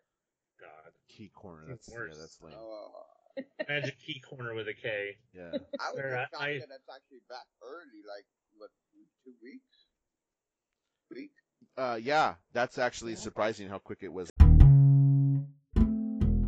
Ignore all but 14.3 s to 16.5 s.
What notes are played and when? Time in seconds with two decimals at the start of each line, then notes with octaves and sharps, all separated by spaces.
14.40 D#1 D#3
14.60 C#3
15.76 A3 C4
16.21 E1